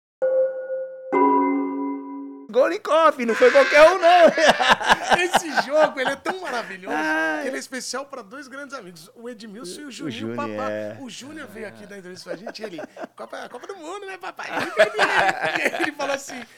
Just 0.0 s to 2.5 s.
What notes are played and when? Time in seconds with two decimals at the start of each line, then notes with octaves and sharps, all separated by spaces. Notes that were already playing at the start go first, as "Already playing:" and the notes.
0.22 C5
1.13 C#4 F#4 G#4 B5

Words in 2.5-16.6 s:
gol em coffee, não foi qualquer um, não. Esse jogo, ele é tão maravilhoso ele é especial para dois grandes amigos, o Edmilson e o Juninho Júnior, Papá. é. O Júnior veio aqui dar entrevista pra gente e ele, Copa, Copa do Mundo, né, papai? E aí ele falou assim,